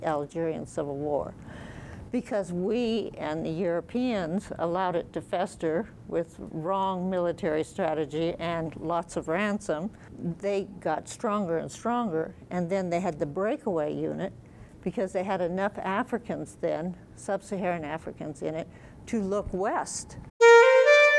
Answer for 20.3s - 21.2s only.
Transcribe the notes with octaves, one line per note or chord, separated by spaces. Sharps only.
A#4
C5
D5